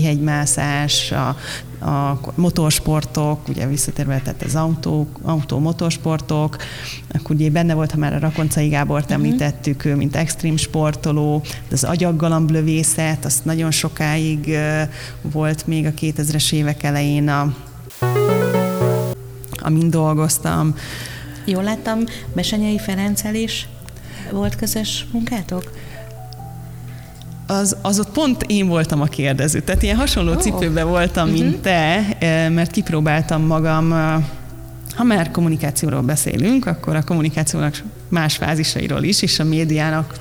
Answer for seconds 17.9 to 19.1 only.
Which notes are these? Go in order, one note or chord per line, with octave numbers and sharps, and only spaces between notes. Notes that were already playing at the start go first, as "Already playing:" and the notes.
B2 F#4
G#4
F#3 A4
B4
F#3 A4
B2